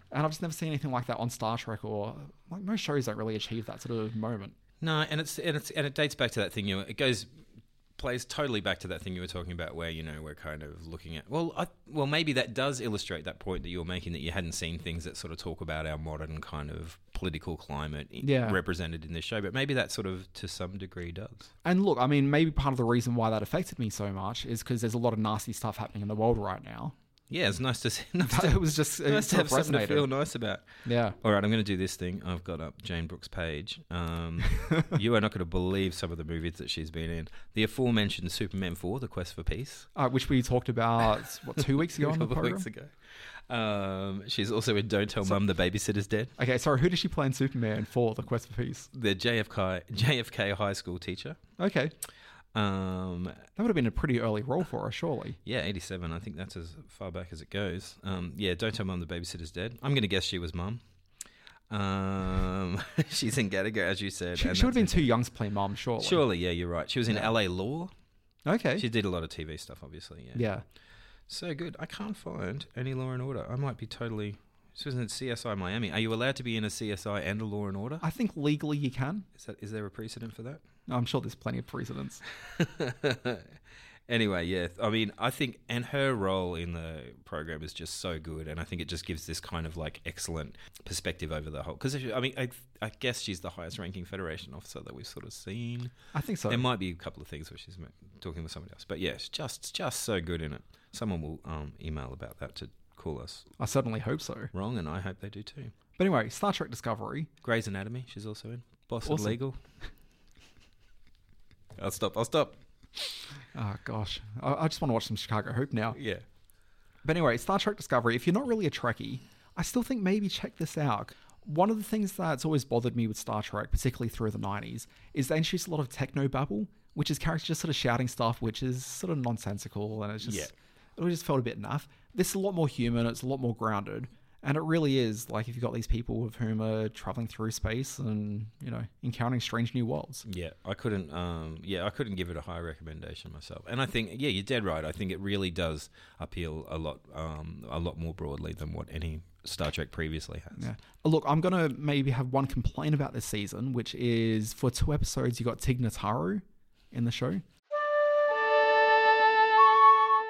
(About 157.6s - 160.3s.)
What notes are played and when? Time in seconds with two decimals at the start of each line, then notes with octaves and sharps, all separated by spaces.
157.72 D5
158.35 A4
159.58 C#6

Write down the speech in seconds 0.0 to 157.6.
and I've just never seen anything like that on Star Trek or like most shows don't really achieve that sort of moment. No, and it's and it's and it dates back to that thing. You know, it goes plays totally back to that thing you were talking about, where you know we're kind of looking at. Well, I, well, maybe that does illustrate that point that you were making that you hadn't seen things that sort of talk about our modern kind of political climate Yeah. represented in this show. But maybe that sort of to some degree does. And look, I mean, maybe part of the reason why that affected me so much is because there's a lot of nasty stuff happening in the world right now. Yeah, it's nice to see. Nice to, It was just- it nice to have something to feel nice about. Yeah. All right, I'm going to do this thing. I've got up Jayne Brook's page. Um, you are not going to believe some of the movies that she's been in. The aforementioned Superman 4, The Quest for Peace. Uh, which we talked about, what, two weeks ago a on the couple of program? weeks ago. Um, she's also in Don't Tell Mum the Babysitter's Dead. Okay, sorry, who does she play in Superman for The Quest for Peace? The JFK JFK high school teacher. Okay. Um, That would have been a pretty early role for her, surely. yeah, 87. I think that's as far back as it goes. Um, yeah, Don't Tell Mum the Babysitter's Dead. I'm going to guess she was mum. Um, she's in Gattaca, as you said. She, she would have been too young to play mom, surely. Surely, yeah, you're right. She was in. LA Law. Okay. She did a lot of TV stuff, obviously. Yeah. yeah. So good. I can't find any Law and Order. I might be totally. She was in CSI Miami. Are you allowed to be in a CSI and a Law and Order? I think legally you can. Is that is there a precedent for that? I'm sure there's plenty of precedents. anyway, yeah. I mean, I think, and her role in the program is just so good, and I think it just gives this kind of like excellent perspective over the whole. Because I mean, I, I guess she's the highest ranking Federation officer that we've sort of seen. I think so. There might be a couple of things where she's talking with somebody else, but yeah, it's just just so good in it. Someone will um, email about that to call us I certainly hope so. wrong, and I hope they do too. But anyway, Star Trek Discovery. Grey's Anatomy, she's also in. Boss of Awesome. Legal. I'll stop. I'll stop. Oh, gosh. I, I just want to watch some Chicago Hope now. Yeah. But anyway, Star Trek Discovery, if you're not really a Trekkie, I still think maybe check this out. One of the things that's always bothered me with Star Trek, particularly through the 90s, is they introduced a lot of techno babble, which is characters just sort of shouting stuff, which is sort of nonsensical, and it's just, Yeah. it just felt a bit naff. This is a lot more human, it's a lot more grounded, and it really is like if you've got these people with whom are traveling through space and, you know, encountering strange new worlds. Yeah, I couldn't. Um, yeah, I couldn't give it a high recommendation myself. And I think, yeah, you're dead right. I think it really does appeal a lot, um, a lot more broadly than what any Star Trek previously has. Yeah. Look, I'm going to maybe have one complaint about this season, which is for two episodes, you got Tig Notaro in the show,